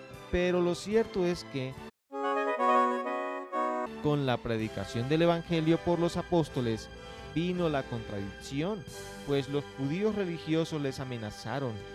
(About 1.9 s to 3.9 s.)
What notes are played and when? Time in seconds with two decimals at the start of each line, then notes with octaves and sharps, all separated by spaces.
2.12 C#4 G#4
2.23 C#5 F#5
2.36 D#5 G#5
2.46 B4 D#5
2.58 B3 F#4 C#5
2.68 D#5
2.74 C#5
2.90 C#5
3.05 C#4 F#4 B4 D#5
3.52 B3 D#4 F#4 C#5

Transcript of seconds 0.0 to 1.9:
pero lo cierto es que